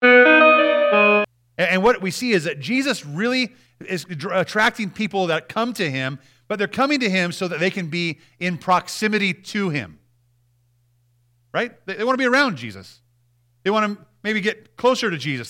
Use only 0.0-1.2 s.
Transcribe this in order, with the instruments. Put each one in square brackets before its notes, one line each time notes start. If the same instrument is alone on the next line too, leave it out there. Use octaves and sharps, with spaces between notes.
[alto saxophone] B3
D#4
D#5
D5
G#3